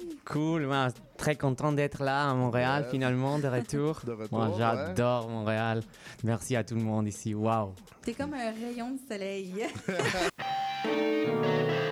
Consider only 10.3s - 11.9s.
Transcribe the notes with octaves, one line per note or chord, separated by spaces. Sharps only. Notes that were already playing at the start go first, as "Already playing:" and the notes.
C#2 G5
A3 D4 D#4
B2 D#3 A#3
F#4 C#5
E4 C5